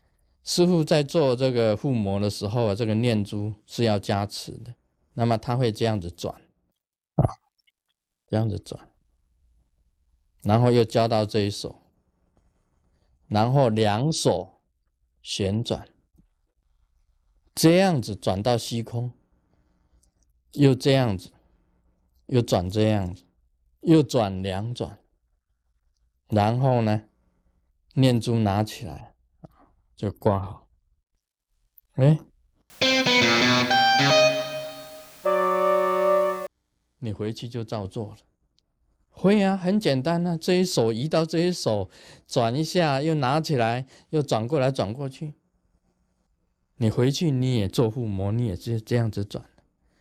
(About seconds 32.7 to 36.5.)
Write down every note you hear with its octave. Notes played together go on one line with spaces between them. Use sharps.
C4
B3
A#2
B2
G5
C#3
D#5
F#3 D5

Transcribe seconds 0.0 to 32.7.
师傅在做这个护魔的时候啊，这个念珠是要加持的。那么他会这样子转啊，这样子转，然后又交到这一手，然后两手旋转，这样子转到虚空，又这样子，又转这样子。又转两转，然后呢，念珠拿起来就挂好。哎，